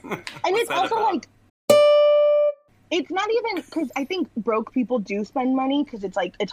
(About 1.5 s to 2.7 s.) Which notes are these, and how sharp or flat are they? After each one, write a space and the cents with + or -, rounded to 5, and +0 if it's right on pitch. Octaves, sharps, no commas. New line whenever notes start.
D5 +10